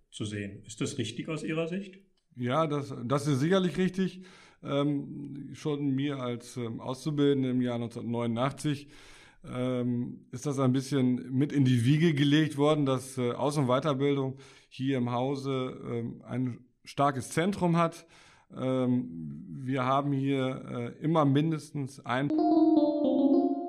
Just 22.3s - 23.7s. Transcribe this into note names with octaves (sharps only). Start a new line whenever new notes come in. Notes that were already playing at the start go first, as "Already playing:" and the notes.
Already playing: D#4
F4
E4
D#4
D4
C4
C#4
F4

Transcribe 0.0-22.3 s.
zu sehen. Ist das richtig aus Ihrer Sicht? Ja, das, das ist sicherlich richtig. Ähm, schon mir als ähm, Auszubildende im Jahr 1989 ähm, ist das ein bisschen mit in die Wiege gelegt worden, dass äh, Aus- und Weiterbildung hier im Hause ähm, ein starkes Zentrum hat. Ähm, wir haben hier äh, immer mindestens einen